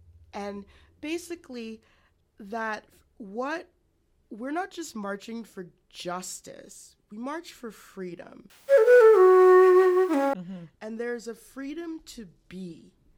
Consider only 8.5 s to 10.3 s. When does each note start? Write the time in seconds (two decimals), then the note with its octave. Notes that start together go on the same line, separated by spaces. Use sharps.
8.69 C#5
8.78 A4
8.85 B4
9.01 A4
9.17 F#4
10.08 E4
10.14 C#4